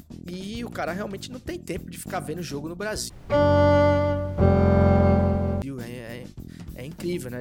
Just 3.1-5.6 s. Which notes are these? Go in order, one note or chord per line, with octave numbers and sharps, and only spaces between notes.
F#1 D4
F1 G3